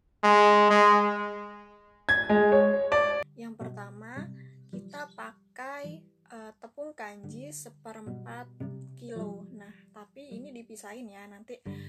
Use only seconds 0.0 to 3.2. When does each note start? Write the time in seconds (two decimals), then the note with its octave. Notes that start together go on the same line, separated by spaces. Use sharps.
0.24 G#3
0.71 G#3
2.09 G#6
2.29 G#3
2.52 C#5
2.92 D5